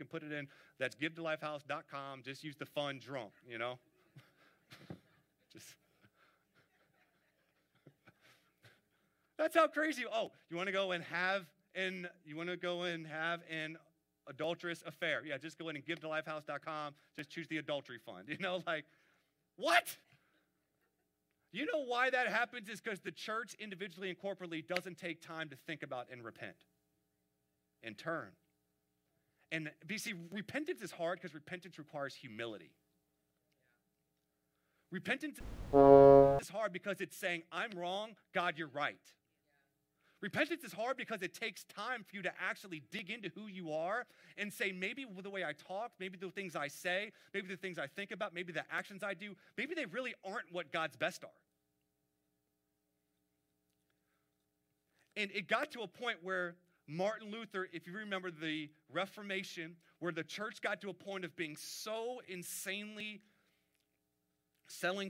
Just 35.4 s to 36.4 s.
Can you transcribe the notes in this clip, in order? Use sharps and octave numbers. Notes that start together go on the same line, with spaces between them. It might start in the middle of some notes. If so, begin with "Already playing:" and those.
C#3